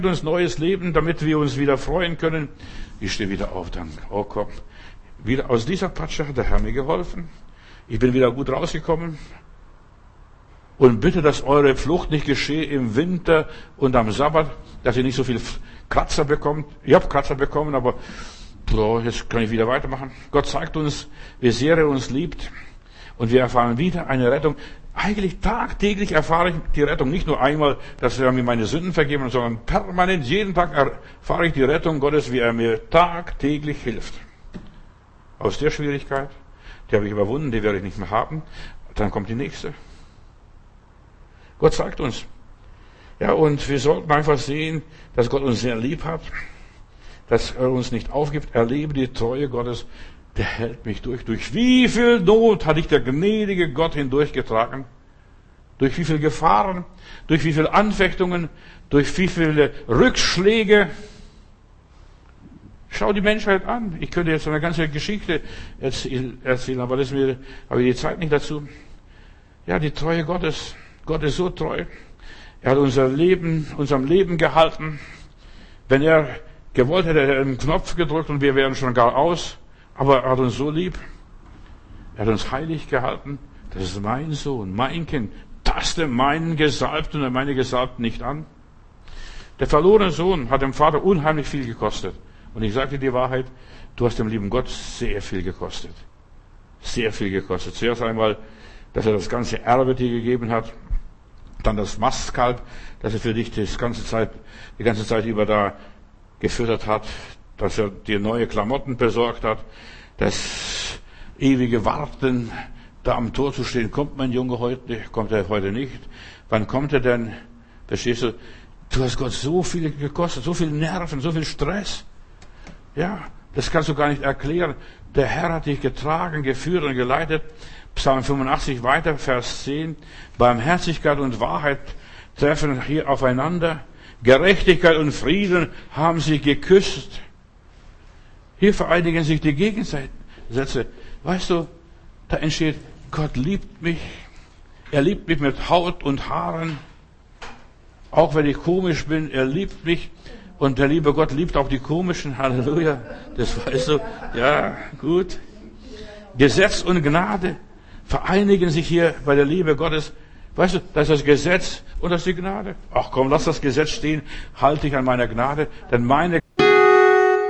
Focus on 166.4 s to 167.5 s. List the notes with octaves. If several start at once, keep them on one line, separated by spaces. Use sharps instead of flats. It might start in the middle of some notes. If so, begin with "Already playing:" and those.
F#4 G#4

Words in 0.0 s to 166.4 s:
uns neues Leben, damit wir uns wieder freuen können. Ich stehe wieder auf, dann, oh komm. Wieder aus dieser Patsche hat der Herr mir geholfen. Ich bin wieder gut rausgekommen. Und bitte, dass eure Flucht nicht geschehe im Winter und am Sabbat, dass ihr nicht so viel Kratzer bekommt. Ich habe Kratzer bekommen, aber so, jetzt kann ich wieder weitermachen. Gott zeigt uns, wie sehr er uns liebt. Und wir erfahren wieder eine Rettung. Eigentlich tagtäglich erfahre ich die Rettung. Nicht nur einmal, dass er mir meine Sünden vergeben hat, sondern permanent, jeden Tag erfahre ich die Rettung Gottes, wie er mir tagtäglich hilft. Aus der Schwierigkeit, die habe ich überwunden, die werde ich nicht mehr haben. Dann kommt die nächste. Gott sagt uns. Ja, und wir sollten einfach sehen, dass Gott uns sehr lieb hat, dass er uns nicht aufgibt. Erlebe die Treue Gottes, der hält mich durch. Durch wie viel Not hat dich der gnädige Gott hindurchgetragen? Durch wie viele Gefahren? Durch wie viele Anfechtungen? Durch wie viele Rückschläge? Schau die Menschheit an. Ich könnte jetzt eine ganze Geschichte erzählen, aber das mir, habe ich die Zeit nicht dazu. Ja, die Treue Gottes. Gott ist so treu. Er hat unser Leben, unserem Leben gehalten. Wenn er gewollt hätte, hätte er einen Knopf gedrückt und wir wären schon gar aus. Aber er hat uns so lieb. Er hat uns heilig gehalten. Das ist mein Sohn, mein Kind. Taste meinen Gesalbten und meine Gesalbten nicht an. Der verlorene Sohn hat dem Vater unheimlich viel gekostet. Und ich sage dir die Wahrheit, du hast dem lieben Gott sehr viel gekostet. Sehr viel gekostet. Zuerst einmal, dass er das ganze Erbe dir gegeben hat. Dann das Mastkalb, das er für dich das ganze Zeit, die ganze Zeit über da gefüttert hat. Dass er dir neue Klamotten besorgt hat. Das ewige Warten, da am Tor zu stehen. Kommt mein Junge heute? Kommt er heute nicht? Wann kommt er denn? Verstehst du? Du hast Gott so viel gekostet, so viel Nerven, so viel Stress. Ja, das kannst du gar nicht erklären. Der Herr hat dich getragen, geführt und geleitet. Psalm 85 weiter, Vers 10. Barmherzigkeit und Wahrheit treffen hier aufeinander. Gerechtigkeit und Frieden haben sich geküsst. Hier vereinigen sich die Gegensätze. Weißt du, da entsteht, Gott liebt mich. Er liebt mich mit Haut und Haaren. Auch wenn ich komisch bin, er liebt mich. Und der liebe Gott liebt auch die komischen. Halleluja. Das weißt du. Ja, gut. Gesetz und Gnade vereinigen sich hier bei der Liebe Gottes. Weißt du, das ist das Gesetz und das ist die Gnade. Ach komm, lass das Gesetz stehen, halte dich an meiner Gnade, denn meine